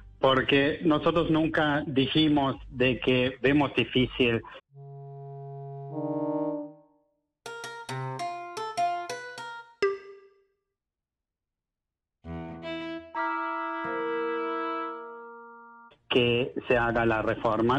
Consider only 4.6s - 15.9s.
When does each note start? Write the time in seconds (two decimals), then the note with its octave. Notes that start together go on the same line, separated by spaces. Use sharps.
4.72 C#3
5.92 D#3 D4
7.46 A#4
7.64 A#4
7.89 C3
8.19 F4
8.57 A4
8.77 F4
9.10 B4
9.38 A#4
9.82 G4
12.25 E2
12.63 E4
13.15 E4 A#5 D6 F6
13.84 A#3